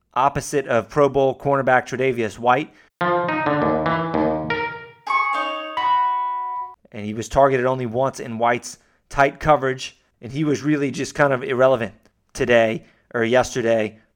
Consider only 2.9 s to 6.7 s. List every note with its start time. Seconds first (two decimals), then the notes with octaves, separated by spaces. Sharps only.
3.01 F3
3.29 D#4
3.46 D3
3.62 D#2
3.86 E3
4.14 D#2
4.50 A#4
5.07 G#4 C6 C#6
5.33 D#4 C#5
5.77 F#4 B5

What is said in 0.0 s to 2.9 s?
opposite of Pro Bowl cornerback Tre'Davious White,